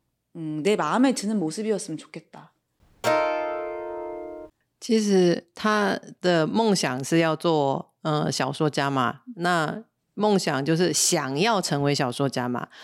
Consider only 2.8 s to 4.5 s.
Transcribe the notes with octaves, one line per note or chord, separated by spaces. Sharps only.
D#4 F4 A4 A#4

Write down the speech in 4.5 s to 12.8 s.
其实他的梦想是要做呃小说家嘛，那梦想就是想要成为小说家嘛。